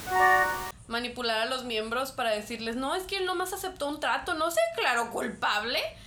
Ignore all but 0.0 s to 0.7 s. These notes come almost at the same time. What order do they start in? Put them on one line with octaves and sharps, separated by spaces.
F#5 F#4 A#5 D5